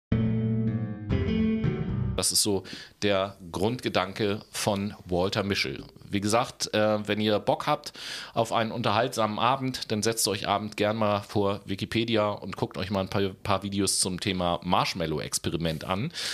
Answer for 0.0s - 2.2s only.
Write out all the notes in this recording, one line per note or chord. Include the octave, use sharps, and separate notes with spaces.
A#2 F#3 A3
G#2
C2 F2 G#2 C3
A3
C3 D#3 F#3
B1 G2